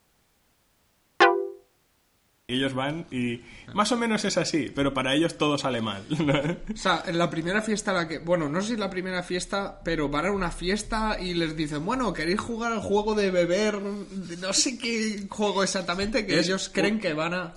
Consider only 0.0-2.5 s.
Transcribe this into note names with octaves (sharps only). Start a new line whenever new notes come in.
F4 G4 B4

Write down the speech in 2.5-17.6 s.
Y ellos van y más o menos es así, pero para ellos todo sale mal. ¿no? O sea, en la primera fiesta, la que. Bueno, no sé si es la primera fiesta, pero van a una fiesta y les dicen, bueno, ¿queréis jugar al juego de beber? No sé qué juego exactamente, que Es ellos creen un- que van a.